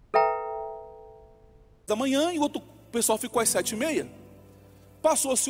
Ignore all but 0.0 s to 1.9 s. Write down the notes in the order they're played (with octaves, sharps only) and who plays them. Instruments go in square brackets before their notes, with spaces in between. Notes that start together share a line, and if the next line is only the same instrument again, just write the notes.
[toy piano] A4 B4 E5 G5 A#5